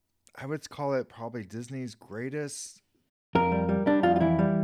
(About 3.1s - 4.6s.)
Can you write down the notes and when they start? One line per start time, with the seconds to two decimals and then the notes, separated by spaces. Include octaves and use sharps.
3.35 F2 A#4
3.52 G3
3.69 G3
3.86 G3 D4
4.03 F2 F4
4.16 F4
4.21 E3 E4
4.39 G3